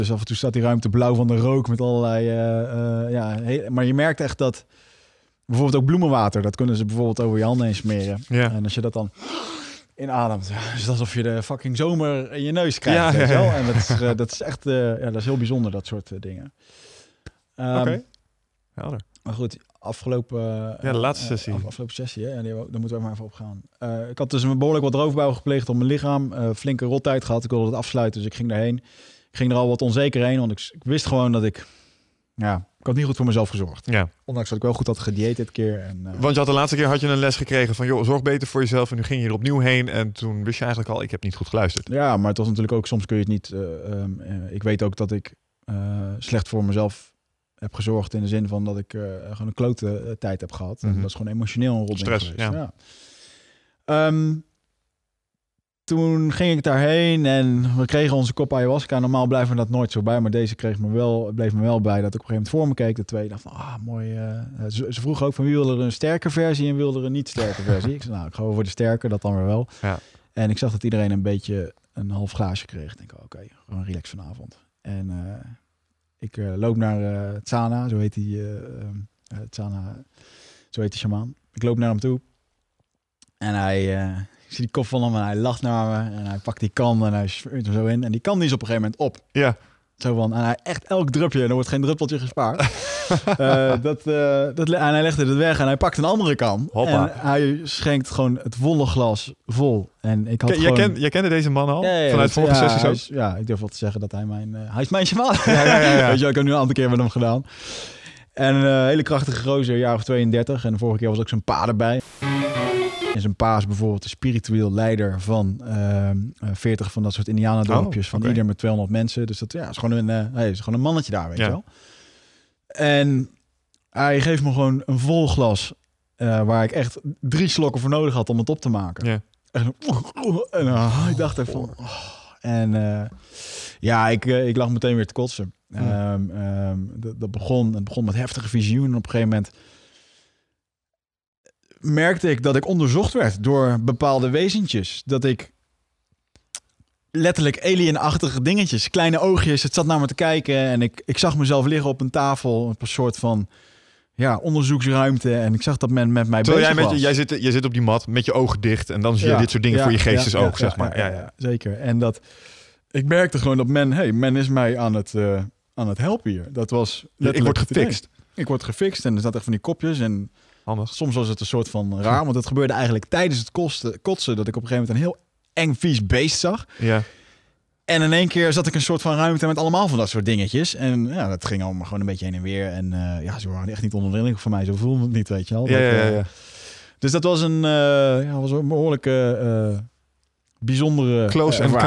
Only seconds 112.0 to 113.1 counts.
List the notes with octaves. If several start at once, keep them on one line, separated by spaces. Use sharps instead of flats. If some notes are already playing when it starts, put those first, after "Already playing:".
C#3
D5
B2
F#4
F5
F4 G#4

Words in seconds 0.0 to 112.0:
Dus af en toe staat die ruimte blauw van de rook met allerlei... eh, eh, ja, he- maar je merkt echt dat... Bijvoorbeeld ook bloemenwater. Dat kunnen ze bijvoorbeeld over je handen heen smeren. Ja. En als je dat dan inademt, ja, is het alsof je de fucking zomer in je neus krijgt. Ja, weet je ja, wel? ja. En dat is, eh, dat is echt ja, dat is heel bijzonder, dat soort dingen. Ehm, Oké. Helder. Maar goed, afgelopen... eh, Ja, de laatste eh, sessie. af- afgelopen sessie, hè? Ja, die, daar moeten we maar even op gaan. Eh, ik had dus een behoorlijk wat roofbouw gepleegd op mijn lichaam. eh, flinke rottijd gehad. Ik wilde het afsluiten, dus ik ging daarheen. Ik ging er al wat onzeker heen, want ik, ik wist gewoon dat ik... Ja, ik had niet goed voor mezelf gezorgd. Ja. Ondanks dat ik wel goed had gedieet dit keer. En, eh, Want je had de laatste keer had je een les gekregen van... joh, zorg beter voor jezelf. En nu ging je er opnieuw heen. En toen wist je eigenlijk al, ik heb niet goed geluisterd. Ja, maar het was natuurlijk ook, soms kun je het niet. eh, ehm, eh, ik weet ook dat ik eh, slecht voor mezelf heb gezorgd in de zin van dat ik eh, gewoon een klote eh, tijd heb gehad. En Mhm. dat is gewoon emotioneel een rotding Stress, geweest. ja. Ehm, toen ging ik daarheen en we kregen onze kop ayahuasca. Normaal blijven we dat nooit zo bij, maar deze kreeg me wel, bleef me wel bij dat ik op een gegeven moment voor me keek. De twee dacht van, ah, mooi. eh. ze, ze vroegen ook van wie wilde er een sterke versie en wilde er een niet sterke versie. ik zei, nou, ik ga voor de sterke, dat dan weer wel. Ja. En ik zag dat iedereen een beetje een half glaasje kreeg. Ik denk, oké, gewoon relax vanavond. En eh, ik eh, loop naar eh Tsana, zo heet die, eh ehm, eh, Tsana, zo heet die shamaan. Ik loop naar hem toe. En hij, eh, ik die kop van hem en hij lacht naar me. En hij pakt die kan en hij smeurt hem zo in. En die kan die is op een gegeven moment op. Ja. Zo van, en hij echt elk drupje, en er wordt geen druppeltje gespaard. Eh, dat, eh, dat, en hij legde het weg en hij pakt een andere kan. Hoppa. En hij schenkt gewoon het volle glas vol. En ik had Ken- gewoon... jij, kent, jij kende deze man al? Ja, Vanuit vorige ja, sessies hij ook? is- ja, ik durf wel te zeggen dat hij mijn... eh, hij is mijn shaman. Ja, ja, ja. Weet je, ik heb nu een aantal keer met hem gedaan. En een eh, hele krachtige gozer, een jaar of 32. En de vorige keer was ook zijn pa erbij.